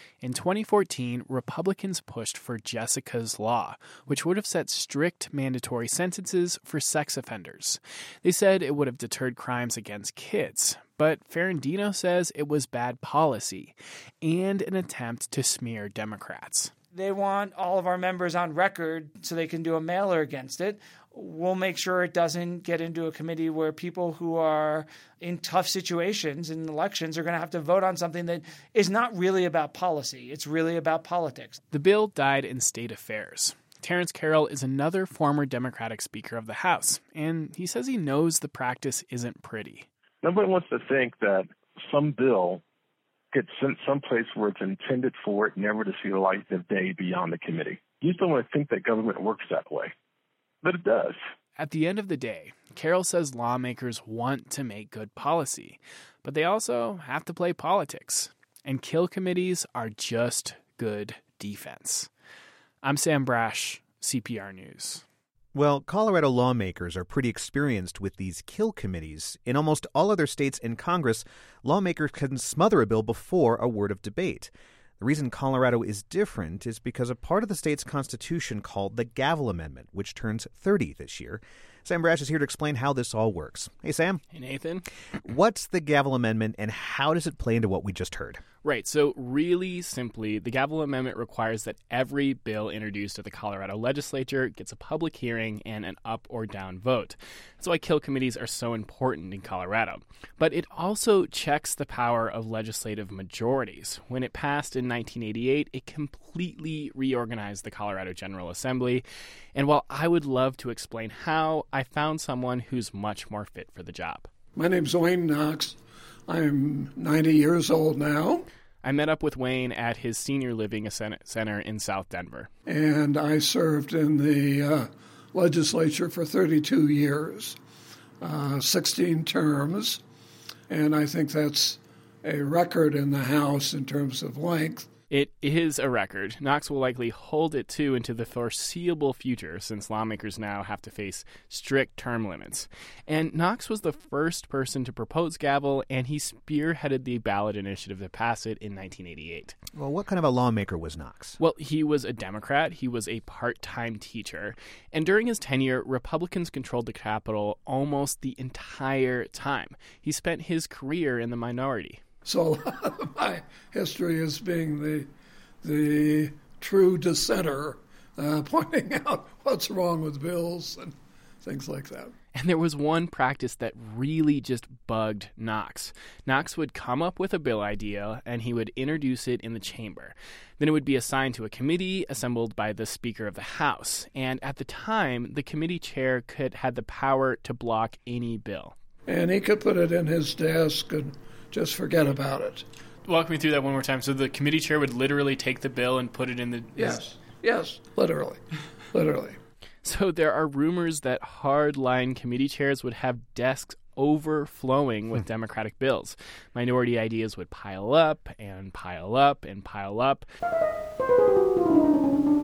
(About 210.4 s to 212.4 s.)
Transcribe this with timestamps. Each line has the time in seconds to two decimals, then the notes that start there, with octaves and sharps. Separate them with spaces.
210.43 F5
210.52 E5
210.61 D#5
211.00 C5
211.09 B4
211.18 G#4
211.28 G4
211.37 F#4
211.57 F4
211.66 E4
211.70 D4
211.75 D#4
211.84 D4
211.94 C#4
212.04 C#4
212.13 D4
212.26 D4